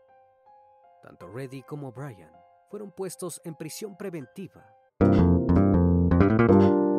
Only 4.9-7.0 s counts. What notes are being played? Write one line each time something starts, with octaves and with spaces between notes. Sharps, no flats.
G2 C3 E3 A#3 F4 A#4
F2
F2
G2
F2
F2
G2
A2
A#2
G2 G3 D4 F4 A#4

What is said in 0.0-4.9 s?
Tanto Reddy como Brian fueron puestos en prisión preventiva